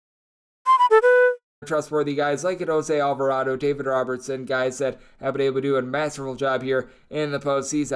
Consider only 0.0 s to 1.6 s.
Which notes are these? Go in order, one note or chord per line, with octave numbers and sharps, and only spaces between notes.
C6
B5
A4
B4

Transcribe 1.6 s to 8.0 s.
trustworthy guys like Jose Alvarado, David Robertson, guys that have been able to do a masterful job here in the postseason.